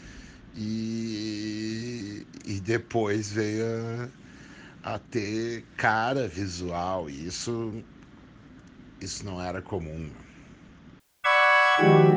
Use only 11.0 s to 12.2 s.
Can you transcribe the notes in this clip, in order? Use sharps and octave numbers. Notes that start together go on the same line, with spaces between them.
D5 F#5 B5 C#6 E6 G#6
D#3 F3 G#3 F#4 G4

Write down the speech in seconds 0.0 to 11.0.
E, e depois veio a, a ter cara visual. E isso isso não era comum.